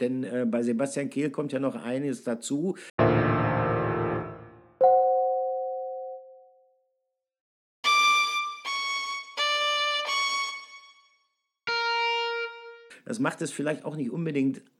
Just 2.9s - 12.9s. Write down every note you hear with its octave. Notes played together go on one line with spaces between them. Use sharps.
A1 D#2 A#2 D3 C5 E5
C5 F#5
D6
C#6
D5
C#6
A#4